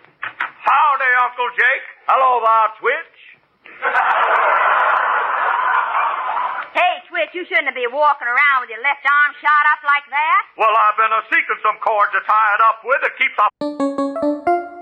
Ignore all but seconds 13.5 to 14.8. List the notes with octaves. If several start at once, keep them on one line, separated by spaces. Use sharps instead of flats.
D4 D5
C#4 C#5
C#4 C#5
E5
D4 D5
F4 F5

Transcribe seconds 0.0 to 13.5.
Howdy, Uncle Jake. Hello there, Twitch. Hey, Twitch, you shouldn't be walking around with your left arm shot up like that. Well, I've been a seeking some cords to tie it up with that keeps a